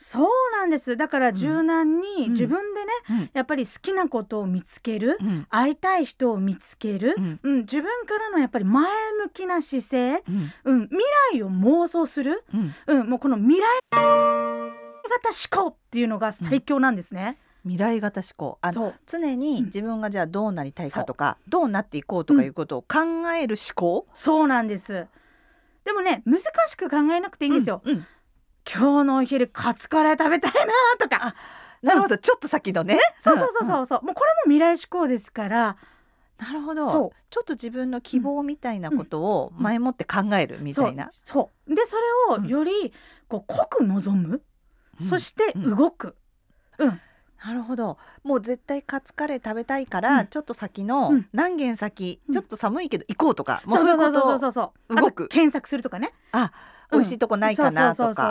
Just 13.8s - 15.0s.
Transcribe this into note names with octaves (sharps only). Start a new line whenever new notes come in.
A#3 D5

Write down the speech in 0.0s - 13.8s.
そうなんです。だから柔軟に自分でね、うん、やっぱり好きなことを見つける、うん、会いたい人を見つける、うん、うん、自分からのやっぱり前向きな姿勢、うん。未来を妄想する、うん。もうこの未来